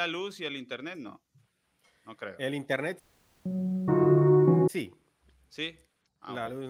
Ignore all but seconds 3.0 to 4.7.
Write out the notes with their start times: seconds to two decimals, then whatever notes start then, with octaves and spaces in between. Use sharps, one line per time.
3.46 F#3
3.88 D3 D#4 F4 F#4
4.47 E3 C#4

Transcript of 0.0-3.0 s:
la luz y el internet, ¿no? No creo. El internet